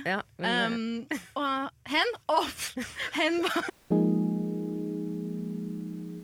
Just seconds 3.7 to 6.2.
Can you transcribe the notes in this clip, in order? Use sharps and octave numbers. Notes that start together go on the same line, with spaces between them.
F3 G#3 A#3 D#4 G#4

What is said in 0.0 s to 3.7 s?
Ja, men, Um, og hen opp! Hen,